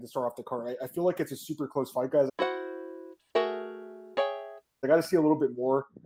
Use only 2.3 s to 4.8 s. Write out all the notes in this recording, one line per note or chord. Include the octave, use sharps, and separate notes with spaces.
E4 F#4 C5 F#5
A3 F#4 G#4 A#4 E5
G#4 C#5 E5 G5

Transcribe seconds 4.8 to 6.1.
I got to see a little bit more